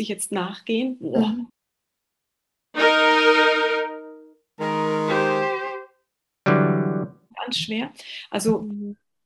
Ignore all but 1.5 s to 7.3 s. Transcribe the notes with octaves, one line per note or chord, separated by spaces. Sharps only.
D#4 A#4
D#3 G#3 A#4
G4 C5
D3 E3 F#3 G3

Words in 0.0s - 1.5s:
ich jetzt nachgehen. Boah.